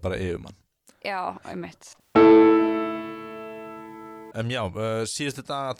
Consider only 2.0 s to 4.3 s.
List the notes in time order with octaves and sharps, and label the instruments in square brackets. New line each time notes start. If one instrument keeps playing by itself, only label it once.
[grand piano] A3 E4 A4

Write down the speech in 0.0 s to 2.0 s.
það bara yfir mann. Já, einmitt.